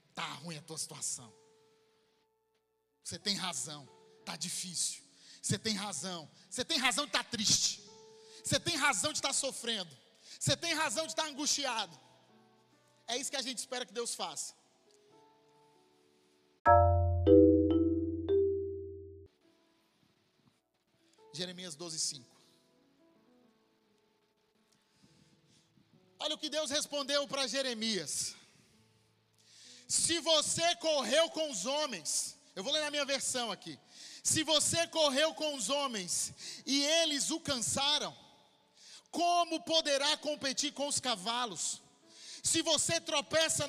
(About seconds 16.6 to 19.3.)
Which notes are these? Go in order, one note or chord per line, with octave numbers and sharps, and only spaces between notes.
F2 D5 F5 A#5 E6 G#6
D#4 E4 G4 B4
E4
G4